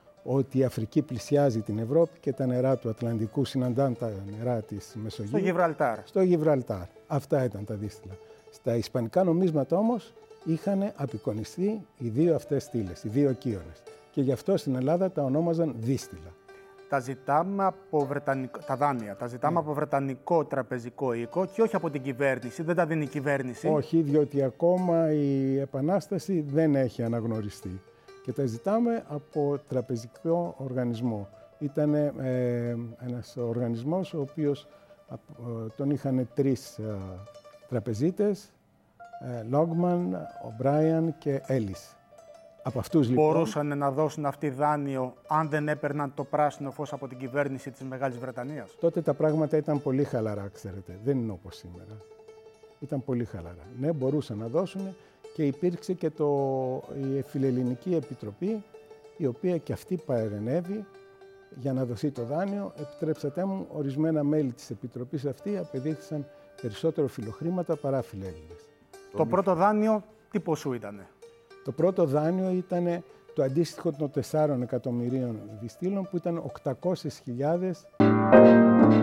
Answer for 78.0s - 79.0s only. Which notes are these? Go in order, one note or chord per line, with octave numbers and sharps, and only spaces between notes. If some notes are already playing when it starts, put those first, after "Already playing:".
Already playing: A2 G3 D4
A#2 G3 A#3 C5 D#5
A2 A3 D4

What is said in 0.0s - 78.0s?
ότι η Αφρική πλησιάζει την Ευρώπη και τα νερά του Ατλαντικού συναντάν τα νερά της Μεσογείου. Στο Γιβραλτάρ. Στο Γιβραλτάρ. Αυτά ήταν τα δίστηλα. Στα ισπανικά νομίσματα όμως είχαν απεικονιστεί οι δύο αυτές στήλες, οι δύο κύονες. Και γι' αυτό στην Ελλάδα τα ονόμαζαν δίστηλα. Τα ζητάμε από βρετανικό, τα δάνεια, τα ζητάμε ναι. από βρετανικό τραπεζικό οίκο και όχι από την κυβέρνηση, δεν τα δίνει η κυβέρνηση. Όχι, διότι ακόμα η Επανάσταση δεν έχει αναγνωριστεί και τα ζητάμε από τραπεζικό οργανισμό. Ήταν ε, ένας οργανισμός ο οποίος ε, τον είχαν τρεις ε, τραπεζίτες, ε, Λόγμαν, Ομπράιαν και Έλλης. Από αυτούς, λοιπόν, Μπορούσαν να δώσουν αυτή δάνειο αν δεν έπαιρναν το πράσινο φως από την κυβέρνηση της Μεγάλης Βρετανίας; Τότε τα πράγματα ήταν πολύ χαλαρά, ξέρετε. Δεν είναι όπως σήμερα. Ήταν πολύ χαλαρά. Ναι, μπορούσαν να δώσουν και υπήρξε και το, η Φιλελληνική Επιτροπή, η οποία και αυτή παρενέβη για να δοθεί το δάνειο. Επιτρέψατε μου, ορισμένα μέλη της Επιτροπής αυτή απεδείχθησαν περισσότερο φιλοχρήματα παρά φιλέλληνες. Το πρώτο δάνειο τι ποσού ήτανε; Το πρώτο δάνειο ήταν το αντίστοιχο των 4 εκατομμυρίων διστήλων που ήταν 800.000